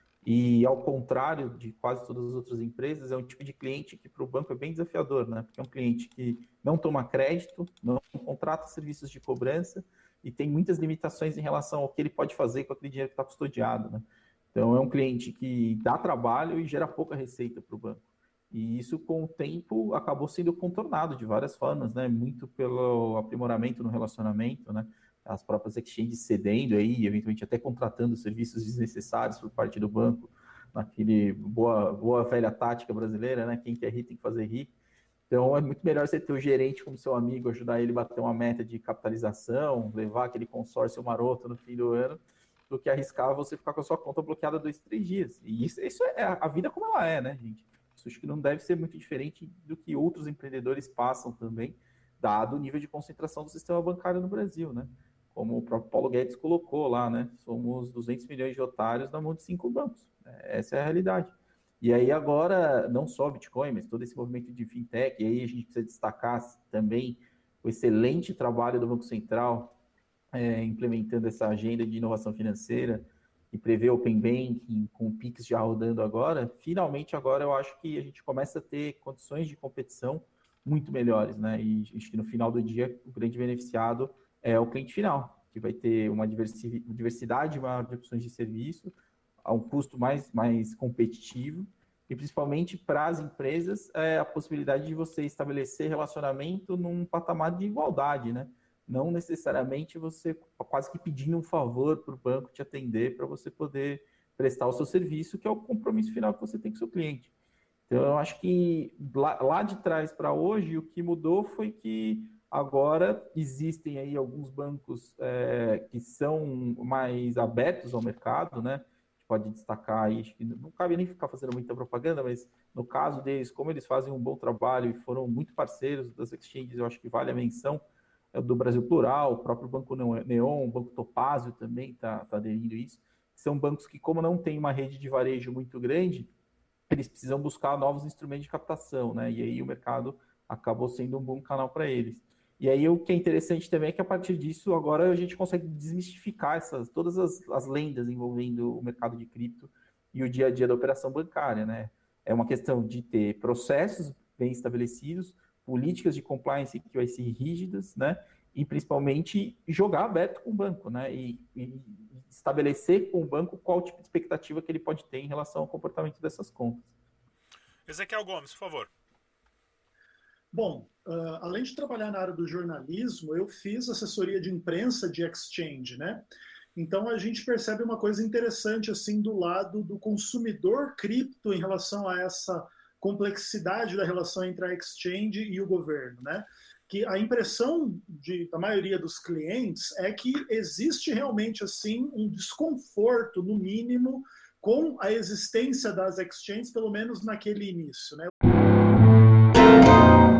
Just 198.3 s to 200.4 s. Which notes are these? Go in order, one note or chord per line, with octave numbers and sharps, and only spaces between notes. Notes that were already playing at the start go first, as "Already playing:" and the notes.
G#2 F3 B3
A2
C2 F#3 A3 C4 F4 A#4
F2 A#2 D#4 C5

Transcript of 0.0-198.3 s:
e ao contrário de quase todas as outras empresas, é um tipo de cliente que para o banco é bem desafiador, né? Porque é um cliente que não toma crédito, não contrata serviços de cobrança e tem muitas limitações em relação ao que ele pode fazer com aquele dinheiro que está custodiado, né? Então é um cliente que dá trabalho e gera pouca receita para o banco. E isso, com o tempo, acabou sendo contornado de várias formas, né? Muito pelo aprimoramento no relacionamento, né? As próprias exchanges cedendo aí, eventualmente até contratando serviços desnecessários por parte do banco, naquele boa, boa velha tática brasileira, né? Quem quer rir tem que fazer rir. Então é muito melhor você ter o gerente como seu amigo, ajudar ele a bater uma meta de capitalização, levar aquele consórcio maroto no fim do ano, do que arriscar você ficar com a sua conta bloqueada dois, três dias. E isso, isso é a vida como ela é, né, gente? Isso acho que não deve ser muito diferente do que outros empreendedores passam também, dado o nível de concentração do sistema bancário no Brasil, né? Como o próprio Paulo Guedes colocou lá, né? Somos 200 milhões de otários na mão de cinco bancos. Essa é a realidade. E aí agora, não só Bitcoin, mas todo esse movimento de fintech, e aí a gente precisa destacar também o excelente trabalho do Banco Central é, implementando essa agenda de inovação financeira e prever Open Banking com o Pix já rodando agora, finalmente agora eu acho que a gente começa a ter condições de competição muito melhores, né? E acho que no final do dia o grande beneficiado é o cliente final, que vai ter uma diversidade maior de opções de serviço, a um custo mais, mais competitivo, e principalmente para as empresas é a possibilidade de você estabelecer relacionamento num patamar de igualdade, né? Não necessariamente você quase que pedindo um favor para o banco te atender para você poder prestar o seu serviço, que é o compromisso final que você tem com o seu cliente. Então, eu acho que lá, lá de trás para hoje, o que mudou foi que Agora, existem aí alguns bancos é, que são mais abertos ao mercado, né? A gente pode destacar aí, acho que não cabe nem ficar fazendo muita propaganda, mas no caso deles, como eles fazem um bom trabalho e foram muito parceiros das exchanges, eu acho que vale a menção, é do Brasil Plural, o próprio Banco Neon, o Banco Topázio também está tá aderindo isso. São bancos que, como não tem uma rede de varejo muito grande, eles precisam buscar novos instrumentos de captação, né? E aí o mercado acabou sendo um bom canal para eles. E aí o que é interessante também é que a partir disso agora a gente consegue desmistificar essas, todas as, as lendas envolvendo o mercado de cripto e o dia a dia da operação bancária, né? É uma questão de ter processos bem estabelecidos, políticas de compliance que vai ser rígidas, né? E principalmente jogar aberto com o banco, né? E, e estabelecer com o banco qual tipo de expectativa que ele pode ter em relação ao comportamento dessas contas. Ezequiel Gomes, por favor. Bom, uh, além de trabalhar na área do jornalismo, eu fiz assessoria de imprensa de exchange, né? Então a gente percebe uma coisa interessante assim do lado do consumidor cripto em relação a essa complexidade da relação entre a exchange e o governo, né? Que a impressão de, da maioria dos clientes é que existe realmente assim um desconforto, no mínimo, com a existência das exchanges, pelo menos naquele início. Né?